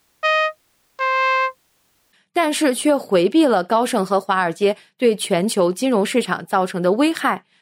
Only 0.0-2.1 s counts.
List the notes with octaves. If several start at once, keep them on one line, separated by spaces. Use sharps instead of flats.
D#5
C5